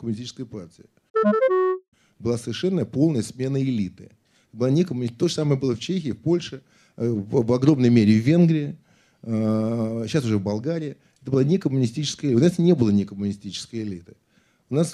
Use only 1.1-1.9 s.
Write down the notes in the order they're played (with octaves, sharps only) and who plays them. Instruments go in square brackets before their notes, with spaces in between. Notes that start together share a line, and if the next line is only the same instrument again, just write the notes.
[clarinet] A4
G#3
A4
C5
F#4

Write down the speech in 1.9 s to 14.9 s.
Была совершенно полная смена элиты. Была не коммуни... То же самое было в Чехии, в Польше, э, в огромной мере в Венгрии сейчас э, уже в Болгарии, это была не коммунистическая элита. У нас не было не коммунистической элиты. У нас